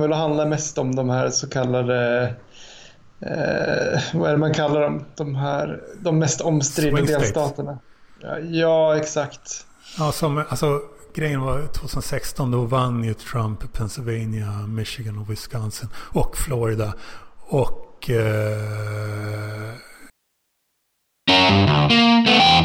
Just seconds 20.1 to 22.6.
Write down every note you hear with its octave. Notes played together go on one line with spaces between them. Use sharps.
C#4 A#4
G2
D2
A#3
A3 B3
E2 G5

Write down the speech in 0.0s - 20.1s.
väl att handla mest om de här så kallade... Eh, vad är det man kallar dem? De här... De mest omstridda delstaterna. Ja, ja, exakt. Ja, som, alltså grejen var 2016 då vann ju Trump Pennsylvania, Michigan och Wisconsin och Florida. Och eh,